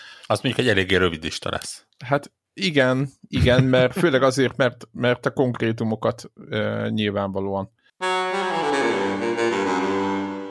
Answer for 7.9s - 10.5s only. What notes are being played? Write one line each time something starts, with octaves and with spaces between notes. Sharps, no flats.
F#3
G3
F#3
E3
D3
C#3
A#2
G2
A#2
A#2
G2
F#2
G2